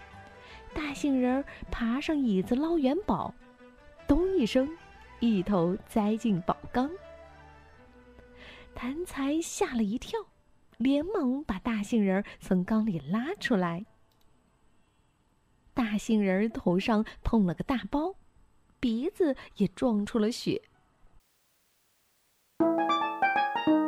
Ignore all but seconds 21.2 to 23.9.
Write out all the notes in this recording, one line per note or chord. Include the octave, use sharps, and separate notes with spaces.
E4
G#5
D6
A5
G5
G#5
A#5
D#4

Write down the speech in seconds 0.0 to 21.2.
大杏仁儿爬上椅子捞元宝，咚一声，一头栽进宝缸。谭才吓了一跳，连忙把大杏仁儿从缸里拉出来。大杏仁儿头上碰了个大包，鼻子也撞出了血。